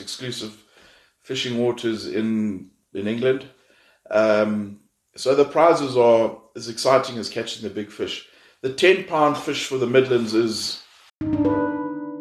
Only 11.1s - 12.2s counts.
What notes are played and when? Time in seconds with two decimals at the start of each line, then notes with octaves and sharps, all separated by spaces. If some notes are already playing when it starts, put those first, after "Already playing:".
11.21 D#4
11.33 D4
11.45 B4